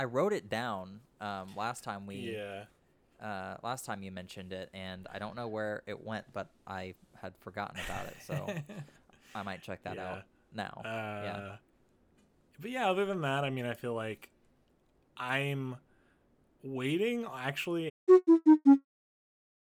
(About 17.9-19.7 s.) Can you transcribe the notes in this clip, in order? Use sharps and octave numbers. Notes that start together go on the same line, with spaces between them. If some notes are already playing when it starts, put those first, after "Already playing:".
F#4
E4
D#4
C#4